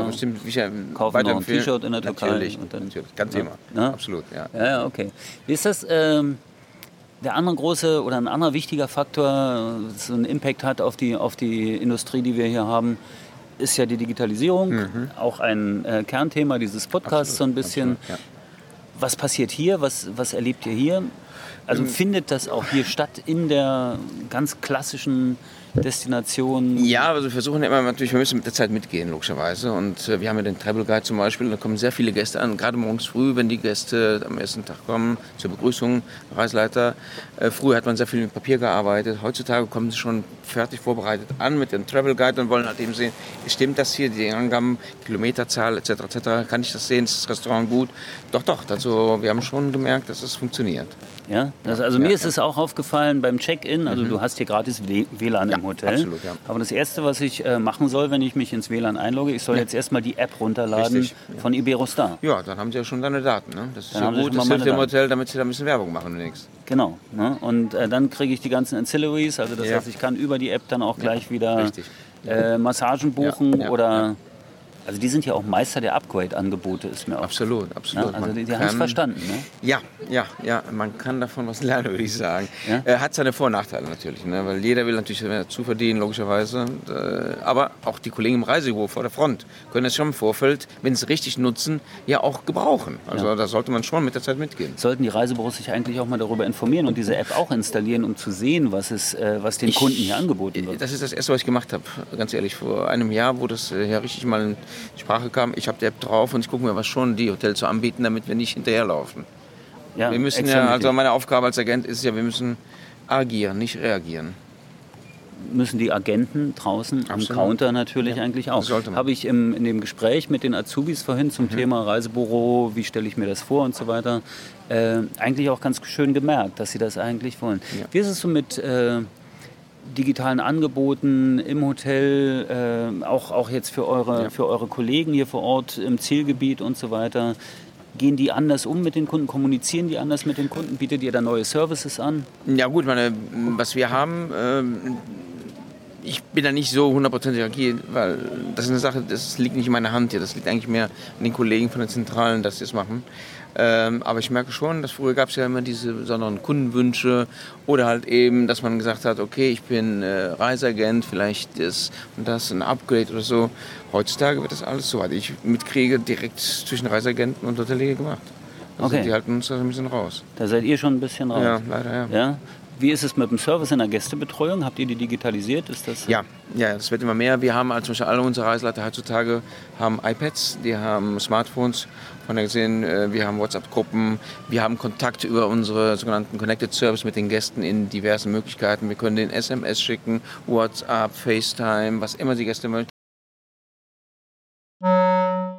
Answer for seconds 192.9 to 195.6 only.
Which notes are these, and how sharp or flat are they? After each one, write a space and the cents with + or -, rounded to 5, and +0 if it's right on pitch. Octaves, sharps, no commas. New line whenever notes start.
F#3 -5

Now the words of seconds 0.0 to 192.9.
bestimmt sicher Kaufen noch ein T-Shirt in der Türkei. Natürlich, dann, natürlich. Ganz Thema. Ja. Absolut, ja. Ja, okay. Wie ist das... Ähm, der andere große oder ein anderer wichtiger Faktor, so einen Impact hat auf die, auf die Industrie, die wir hier haben, ist ja die Digitalisierung. Mhm. Auch ein äh, Kernthema dieses Podcasts absolut, so ein bisschen. Absolut, ja. Was passiert hier? Was, was erlebt ihr hier? Also findet das auch hier statt in der ganz klassischen Destinationen? Ja, also wir versuchen immer natürlich, wir müssen mit der Zeit mitgehen, logischerweise. Und äh, wir haben ja den Travel Guide zum Beispiel, da kommen sehr viele Gäste an, gerade morgens früh, wenn die Gäste am ersten Tag kommen, zur Begrüßung, Reisleiter. Äh, früher hat man sehr viel mit Papier gearbeitet, heutzutage kommen sie schon fertig vorbereitet an mit dem Travel Guide und wollen halt eben sehen, stimmt das hier, die Angaben, Kilometerzahl etc. etc. Kann ich das sehen, ist das Restaurant gut? Doch, doch, also wir haben schon gemerkt, dass es funktioniert. Ja, das, also ja, mir ist es auch aufgefallen beim Check-in, also mhm. du hast hier gratis WLAN ja, im Hotel. Absolut, ja. Aber das Erste, was ich äh, machen soll, wenn ich mich ins WLAN einlogge, ich soll jetzt erstmal die App runterladen Richtig, von Iberostar. Ja, dann haben sie ja schon deine Daten. Ne? Das ist dann ja gut, das hilft dem Hotel, damit sie da ein bisschen Werbung machen demnächst. Genau. Ne? Und äh, dann kriege ich die ganzen Ancillaries, also das heißt, ich kann über die App dann auch gleich wieder äh, Massagen buchen oder also die sind ja auch Meister der Upgrade-Angebote, ist mir auch. Absolut, absolut. Ja, also die, die haben es verstanden, ne? Ja, ja, ja. Man kann davon was lernen, würde ich sagen. Ja? Er hat seine Vor- und Nachteile natürlich, ne? weil jeder will natürlich dazu verdienen, logischerweise. Äh, aber auch die Kollegen im Reisebüro vor der Front können es schon im Vorfeld, wenn sie es richtig nutzen, ja auch gebrauchen. Also ja. da sollte man schon mit der Zeit mitgehen. Sollten die Reisebüros sich eigentlich auch mal darüber informieren und diese App auch installieren, um zu sehen, was, es, äh, was den ich, Kunden hier angeboten wird? Das ist das Erste, was ich gemacht habe, ganz ehrlich. Vor einem Jahr, wo das äh, ja richtig mal Sprache kam, ich habe die App drauf und ich gucke mir, was schon die Hotels so anbieten, damit wir nicht hinterherlaufen. Ja, wir müssen ja, also meine Aufgabe als Agent ist ja, wir müssen agieren, nicht reagieren. Müssen die Agenten draußen Absolut. am Counter natürlich ja, eigentlich auch. Habe ich im, in dem Gespräch mit den Azubis vorhin zum mhm. Thema Reisebüro, wie stelle ich mir das vor und so weiter, äh, eigentlich auch ganz schön gemerkt, dass sie das eigentlich wollen. Ja. Wie ist es so mit äh, digitalen Angeboten im Hotel, äh, auch, auch jetzt für eure, ja. für eure Kollegen hier vor Ort im Zielgebiet und so weiter. Gehen die anders um mit den Kunden? Kommunizieren die anders mit den Kunden? Bietet ihr da neue Services an? Ja gut, meine, was wir haben, ähm, ich bin da nicht so hundertprozentig agil, weil das ist eine Sache, das liegt nicht in meiner Hand hier. Das liegt eigentlich mehr an den Kollegen von der Zentralen, dass sie es machen. Ähm, aber ich merke schon, dass früher gab es ja immer diese besonderen Kundenwünsche oder halt eben, dass man gesagt hat, okay, ich bin äh, Reiseagent, vielleicht ist und das ein Upgrade oder so. Heutzutage wird das alles, soweit ich mitkriege, direkt zwischen Reiseagenten und Hotelier gemacht. Also Okay. die halten uns da ein bisschen raus. Da seid ihr schon ein bisschen raus. Ja, leider ja. Ja? Wie ist es mit dem Service in der Gästebetreuung? Habt ihr die digitalisiert? Ist das Ja, ja, das wird immer mehr. Wir haben also zum Beispiel alle unsere Reiseleiter heutzutage haben iPads, die haben Smartphones. Gesehen, äh, wir haben WhatsApp-Gruppen, wir haben Kontakt über unsere sogenannten Connected Service mit den Gästen in diversen Möglichkeiten. Wir können den SMS schicken, WhatsApp, FaceTime, was immer die Gäste möchten.